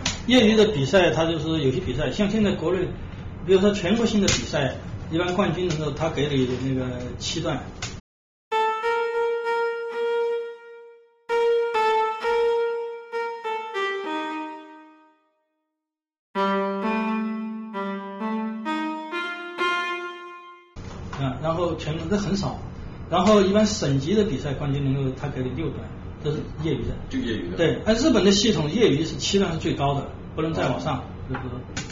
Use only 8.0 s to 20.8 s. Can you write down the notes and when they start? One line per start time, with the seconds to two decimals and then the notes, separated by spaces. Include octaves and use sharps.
8.52 A4
8.83 A#4
9.14 A#4
9.45 A#4
9.90 A#4
11.29 A#4
11.74 A4
12.21 A#4
13.12 A#4
13.44 A4
13.74 G4
14.05 D#4
16.36 G3
16.82 A3
17.74 G3
18.20 A3
18.66 D#4
19.12 F4
19.58 F4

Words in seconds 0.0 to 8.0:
业余的比赛，它就是有些比赛，像现在国内，比如说全国性的比赛，一般冠军的时候他给你那个七段，